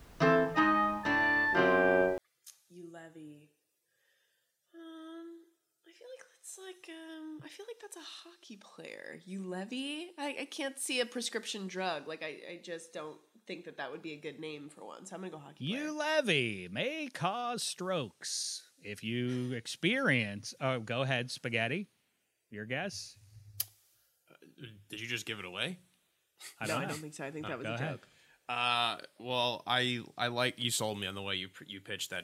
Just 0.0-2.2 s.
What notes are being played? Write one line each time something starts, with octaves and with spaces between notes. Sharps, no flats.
E3 C4 A4
G#3 D#4 D#5 G#5
A2 D4 A5
F#2 F#3 C4 F4 G4